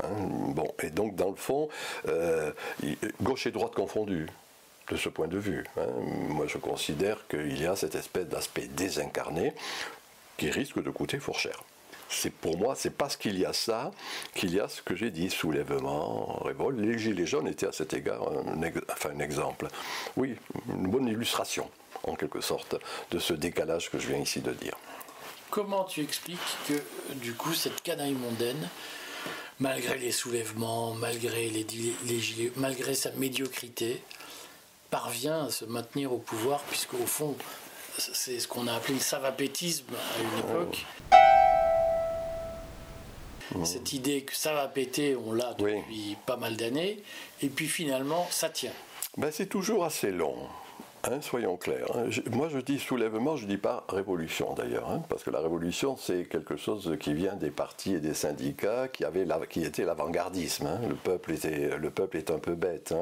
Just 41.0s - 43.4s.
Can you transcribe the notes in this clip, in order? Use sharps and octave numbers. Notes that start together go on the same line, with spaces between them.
E5 F#5 G5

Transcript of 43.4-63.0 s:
Oh. Cette idée que ça va péter, on l'a depuis pas mal d'années. Et puis finalement, ça tient. Ben, c'est toujours assez long. Hein, soyons clairs. Hein. moi, je dis soulèvement, je ne dis pas révolution d'ailleurs, hein, parce que la révolution, c'est quelque chose qui vient des partis et des syndicats qui, avaient qui étaient l'avant-gardisme. Le, peuple était, le peuple est un peu bête.